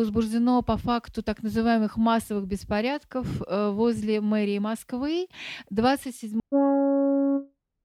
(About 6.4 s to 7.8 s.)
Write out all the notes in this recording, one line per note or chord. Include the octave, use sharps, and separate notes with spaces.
C#4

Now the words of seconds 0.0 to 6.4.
возбуждено по факту так называемых массовых беспорядков э, возле мэрии Москвы 27